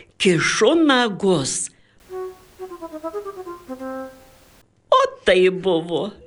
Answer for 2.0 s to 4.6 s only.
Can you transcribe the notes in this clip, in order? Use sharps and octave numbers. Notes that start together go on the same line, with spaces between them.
F#4
F#4
F4
E4
D#4
E4
G#4
G4
F#4
F4
C4
C4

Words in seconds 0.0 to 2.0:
kišu nagus.